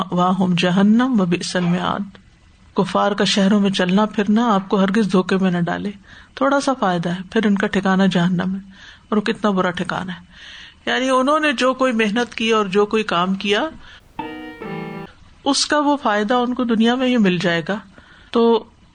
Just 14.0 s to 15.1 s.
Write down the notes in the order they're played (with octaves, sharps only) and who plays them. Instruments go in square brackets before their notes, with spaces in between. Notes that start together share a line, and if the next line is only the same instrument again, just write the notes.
[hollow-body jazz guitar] B3 D#4 A5 [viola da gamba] A#4
[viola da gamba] E3 G3 [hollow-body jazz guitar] F#3 A3 A4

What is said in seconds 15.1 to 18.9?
اس کا وہ فائدہ ان کو دنیا میں ہی مل جائے گا۔ تو